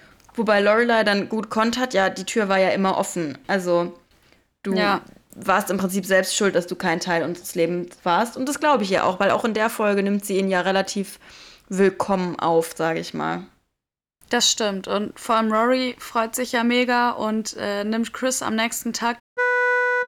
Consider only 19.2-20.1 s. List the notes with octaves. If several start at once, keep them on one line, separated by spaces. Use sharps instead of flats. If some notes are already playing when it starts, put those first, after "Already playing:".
B4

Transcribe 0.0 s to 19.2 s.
Wobei Lorelei dann gut kontert, ja, die Tür war ja immer offen. Also du ja. warst im Prinzip selbst schuld, dass du kein Teil unseres Lebens warst. Und das glaube ich ja auch, weil auch in der Folge nimmt sie ihn ja relativ willkommen auf, sage ich mal. Das stimmt. Und vor allem Rory freut sich ja mega und äh, nimmt Chris am nächsten Tag